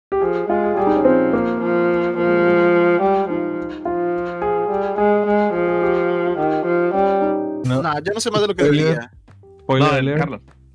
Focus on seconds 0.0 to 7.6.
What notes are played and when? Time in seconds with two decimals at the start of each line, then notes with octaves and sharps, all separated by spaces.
0.12 G4
0.21 F3 G#4
0.49 G#3 F4
0.64 G#4
0.77 G3 G#4
0.87 D#4
0.96 C#4
1.05 F3 C4
1.33 A#3
1.61 F3
2.17 F3 A#3
2.26 G#3
2.37 G3
2.46 G#3
3.02 G3
3.29 F3 D#4
3.85 F3 F4
4.42 G#4
4.70 G3
4.98 G#3 G#4
5.26 G#3
5.54 F3 G#4
5.68 G#4
5.82 G4
6.27 F4
6.38 D#3 G4
6.66 F3
6.94 G3 C#4
7.22 D#4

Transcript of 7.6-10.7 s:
Bueno. nah, yo no sé más de lo que Spoiler. debería. Spoiler No, Carlos.